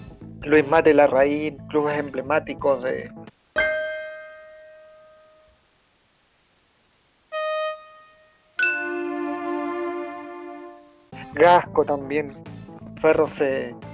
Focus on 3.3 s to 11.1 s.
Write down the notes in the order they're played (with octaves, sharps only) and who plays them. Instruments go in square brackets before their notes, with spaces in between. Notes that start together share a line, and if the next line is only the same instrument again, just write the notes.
[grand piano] D#5 G6 C7
[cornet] D#5
[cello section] D4 F4 [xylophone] F#6 E7